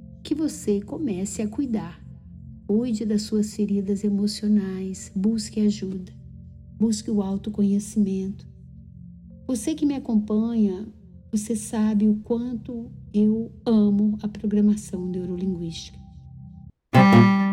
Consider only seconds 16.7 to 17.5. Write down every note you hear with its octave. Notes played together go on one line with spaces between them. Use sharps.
C3 G3
A#2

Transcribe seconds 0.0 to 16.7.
que você comece a cuidar. Cuide das suas feridas emocionais, busque ajuda, busque o autoconhecimento você que me acompanha, você sabe o quanto eu amo a programação neurolinguística.